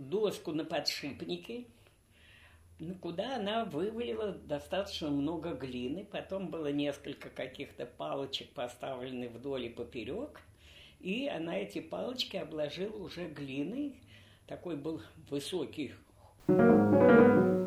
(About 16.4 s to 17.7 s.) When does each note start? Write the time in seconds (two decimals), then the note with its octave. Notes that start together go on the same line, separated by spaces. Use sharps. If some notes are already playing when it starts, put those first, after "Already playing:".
16.49 F#3
16.59 A#3
16.69 G#2
16.92 F#3 C#4
17.00 B3
17.09 A#3
17.14 G#2 B3
17.36 F#3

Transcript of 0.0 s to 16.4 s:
доску на подшипнике, куда она вывалила достаточно много глины. Потом было несколько каких-то палочек поставлены вдоль и поперек. И она эти палочки обложила уже глиной. Такой был высокий